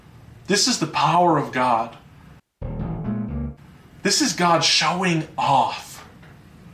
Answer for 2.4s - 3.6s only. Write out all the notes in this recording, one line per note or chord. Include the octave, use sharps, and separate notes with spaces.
D#1
D#1 A1
A#2 G#3 A3
C#2 A#3